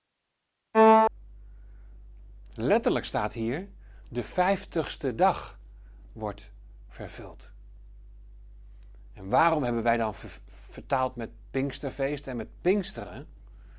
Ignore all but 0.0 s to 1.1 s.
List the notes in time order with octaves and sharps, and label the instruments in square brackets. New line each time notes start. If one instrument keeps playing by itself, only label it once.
[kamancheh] A3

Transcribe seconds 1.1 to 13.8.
Letterlijk staat hier de vijftigste dag wordt vervuld. En waarom hebben wij dan vertaald met Pinksterfeest en met Pinksteren?